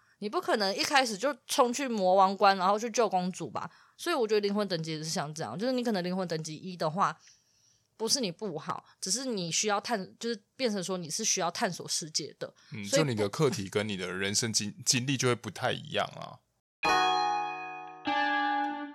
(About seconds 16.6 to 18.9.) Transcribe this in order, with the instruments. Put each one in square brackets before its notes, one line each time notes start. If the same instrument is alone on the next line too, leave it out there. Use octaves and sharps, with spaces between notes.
[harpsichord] D#3 F#4 [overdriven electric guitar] G#5
[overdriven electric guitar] D4 [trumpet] G#5